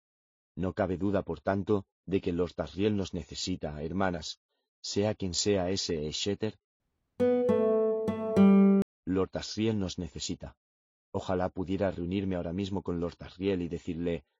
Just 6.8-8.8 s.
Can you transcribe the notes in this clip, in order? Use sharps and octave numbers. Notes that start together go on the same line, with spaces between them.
B3
A3
A3
G3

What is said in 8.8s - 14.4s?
Lord Asriel nos necesita. Ojalá pudiera reunirme ahora mismo con Lord Asriel y decirle,